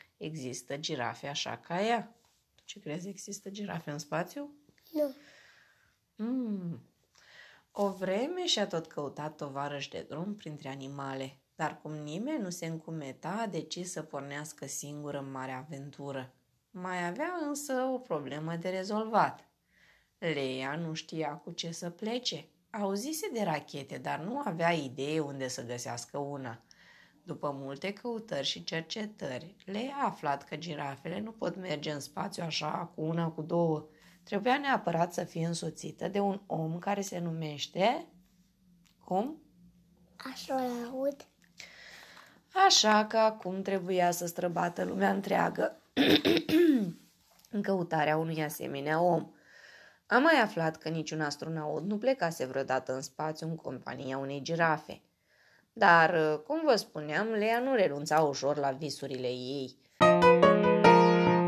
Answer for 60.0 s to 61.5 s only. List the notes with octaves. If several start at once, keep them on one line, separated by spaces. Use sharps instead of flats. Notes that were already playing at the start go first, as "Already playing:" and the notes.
F3 D#5
B4
G#3 C#5
B4
F3 A#4
F3